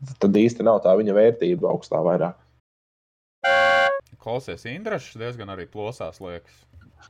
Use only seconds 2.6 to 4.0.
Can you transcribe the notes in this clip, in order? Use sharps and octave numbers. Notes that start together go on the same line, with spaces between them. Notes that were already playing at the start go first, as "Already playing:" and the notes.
C#5 F5 G5 F#6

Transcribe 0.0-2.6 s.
tad īsti nav tā viņa vērtība augstā vairāk.